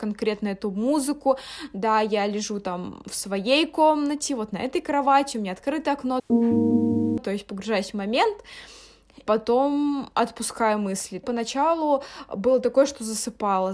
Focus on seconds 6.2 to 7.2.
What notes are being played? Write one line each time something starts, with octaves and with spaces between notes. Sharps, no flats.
A#3
G#2
A#3
G#2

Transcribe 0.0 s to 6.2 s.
конкретно эту музыку, да, я лежу там в своей комнате, вот на этой кровати, у меня открыто окно,